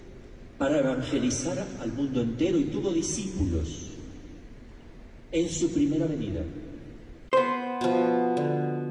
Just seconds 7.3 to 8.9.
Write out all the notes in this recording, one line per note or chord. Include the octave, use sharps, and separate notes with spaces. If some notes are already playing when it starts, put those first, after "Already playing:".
B3 C5
B2 F3
D3